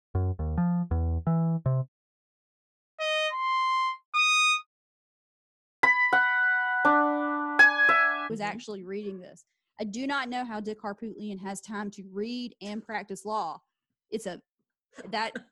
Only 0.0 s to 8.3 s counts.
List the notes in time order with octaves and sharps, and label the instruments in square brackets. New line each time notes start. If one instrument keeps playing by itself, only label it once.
[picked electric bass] F#2
D#2
F3
E2
E3
C3
[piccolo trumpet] D#5
C6
D#6
[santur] B5
F#5
D4
G#5
E5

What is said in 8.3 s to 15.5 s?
was actually reading this. I do not know how Dick Harpootlian has time to read and practice law. It's a that